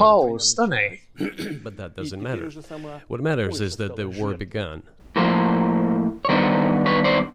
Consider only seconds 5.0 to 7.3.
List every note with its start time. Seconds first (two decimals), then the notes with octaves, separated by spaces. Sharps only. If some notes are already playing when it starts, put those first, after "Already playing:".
5.16 A2 F3 A#3 A#4 C5
6.25 C#5
6.29 D#3 G3 B3 D4 A#4 C5
6.86 B4 C#5
7.04 C5 D5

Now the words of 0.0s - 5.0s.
Poles, doesn't? but that doesn't matter. What matters is that the war began,